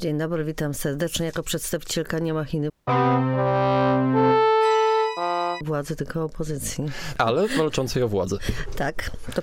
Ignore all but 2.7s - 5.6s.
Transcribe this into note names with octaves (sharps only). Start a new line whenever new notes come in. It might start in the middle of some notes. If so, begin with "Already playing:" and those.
C3 B3 C4
G3
A4
B5 B6 D#7
F3